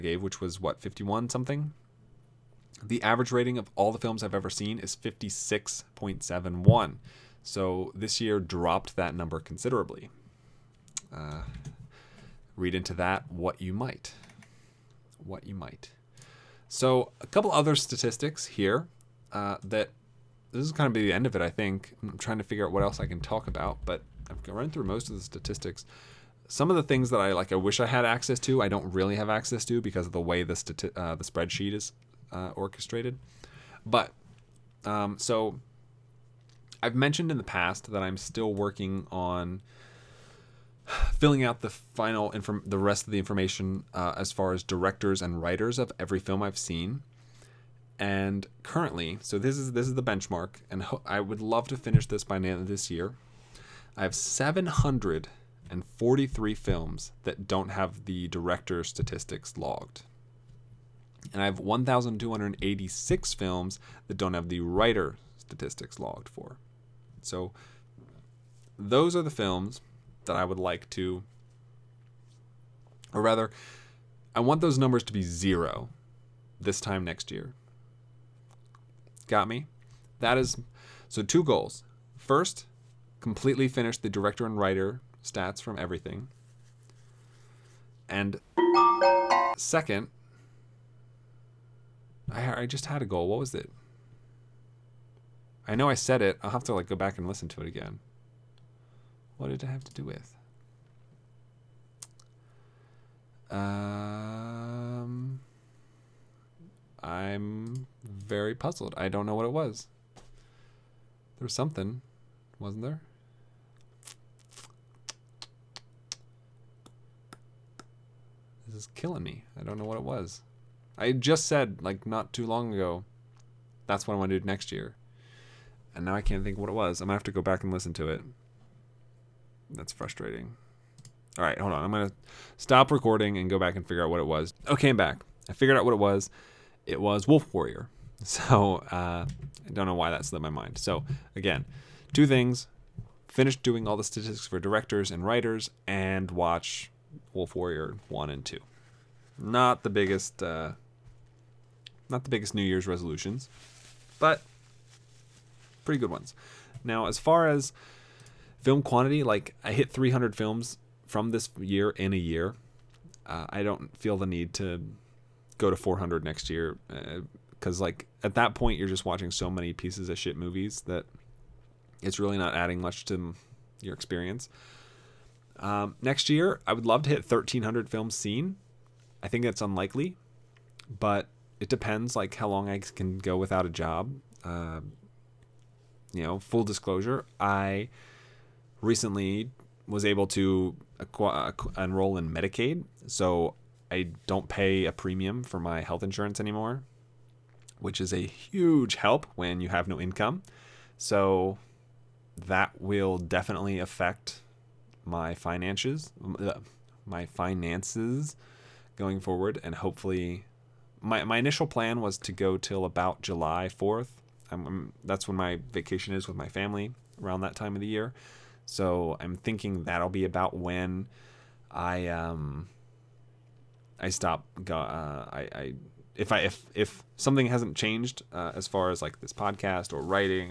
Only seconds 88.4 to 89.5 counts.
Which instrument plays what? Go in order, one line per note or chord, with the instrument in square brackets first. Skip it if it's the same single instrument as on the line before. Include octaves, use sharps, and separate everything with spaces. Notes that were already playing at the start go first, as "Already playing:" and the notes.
[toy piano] E4 F4
G5 A#5 D6 D#6
C#5 G5 A#5
E5 F5 G5 A5 B5 C6